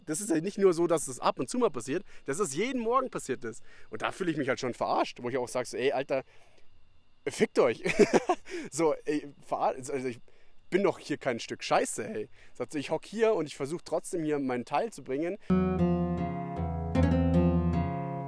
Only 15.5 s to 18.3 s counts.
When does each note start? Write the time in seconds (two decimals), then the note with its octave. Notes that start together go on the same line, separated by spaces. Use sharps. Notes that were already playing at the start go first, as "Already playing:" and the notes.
Already playing: E2 F#3
15.79 F3
16.17 C#3
16.56 E2
16.95 E2 C4
17.03 C#4
17.11 C4
17.34 F3
17.73 C#3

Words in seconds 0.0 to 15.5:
Das ist ja nicht nur so, dass es ab und zu mal passiert, das ist jeden Morgen passiert ist. Und da fühle ich mich halt schon verarscht, wo ich auch sage, so, ey, Alter, fickt euch. so, ey, verar- also ich bin doch hier kein Stück Scheiße, hey. Sagt sie, ich hock hier und ich versuche trotzdem hier meinen Teil zu bringen.